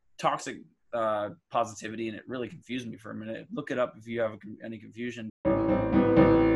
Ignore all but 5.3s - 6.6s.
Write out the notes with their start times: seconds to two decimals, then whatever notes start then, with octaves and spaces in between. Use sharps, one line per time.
5.45 A1 C#4
5.68 A1 C4
5.93 A1 B3
6.17 A1 C4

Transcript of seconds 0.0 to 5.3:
toxic uh, positivity, and it really confused me for a minute. Look it up if you have any confusion.